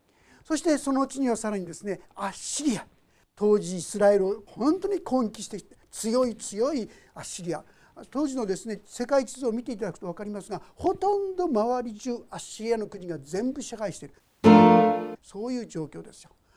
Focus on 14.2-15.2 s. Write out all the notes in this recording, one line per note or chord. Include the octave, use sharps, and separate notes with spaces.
F3 A3 D4 F4 A#4